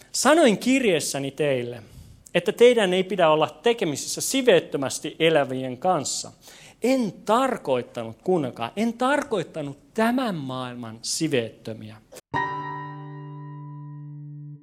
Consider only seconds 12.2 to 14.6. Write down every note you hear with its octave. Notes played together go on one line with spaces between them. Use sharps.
D3 G4 A#5 B5 A#6